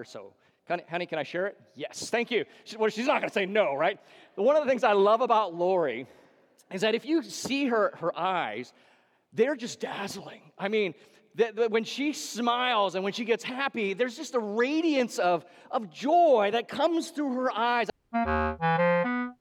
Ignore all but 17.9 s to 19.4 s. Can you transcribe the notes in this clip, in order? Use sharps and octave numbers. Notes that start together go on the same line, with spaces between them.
A#3
D#2
E3
F3
B3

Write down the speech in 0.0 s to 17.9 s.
So, honey, can I share it? Yes, thank you. She, well, she's not going to say no, right? One of the things I love about Lori is that if you see her, her eyes, they're just dazzling. I mean, the, the, when she smiles and when she gets happy, there's just a radiance of, of joy that comes through her eyes.